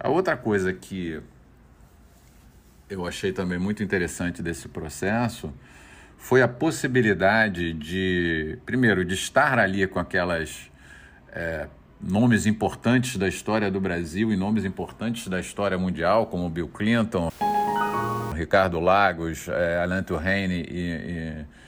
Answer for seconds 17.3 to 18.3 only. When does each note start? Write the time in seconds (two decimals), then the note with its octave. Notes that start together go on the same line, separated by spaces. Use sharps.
17.41 G#3 G#5
17.54 G#5
17.67 G#3 A#5
17.76 F#6
17.81 D#6
17.93 A#2 C#6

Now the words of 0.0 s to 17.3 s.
A outra coisa que eu achei também muito interessante desse processo foi a possibilidade de, primeiro, de estar ali com aquelas é, nomes importantes da história do Brasil e nomes importantes da história mundial, como Bill Clinton,